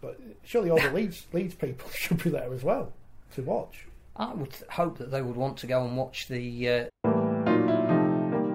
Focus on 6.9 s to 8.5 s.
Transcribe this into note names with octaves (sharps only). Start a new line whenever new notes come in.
A2 E3 G3 A#3
A#2 F#3 A#3 D#4 F4
E4
C3 F3 A3 D#4
D#3 G3 A#3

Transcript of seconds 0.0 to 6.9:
but surely all the Leeds Leeds people should be there as well to watch. I would hope that they would want to go and watch the uh,